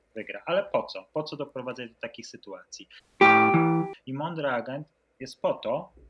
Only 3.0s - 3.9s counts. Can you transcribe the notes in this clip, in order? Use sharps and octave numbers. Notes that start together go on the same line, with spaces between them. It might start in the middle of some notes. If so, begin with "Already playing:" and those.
A2 G4
E3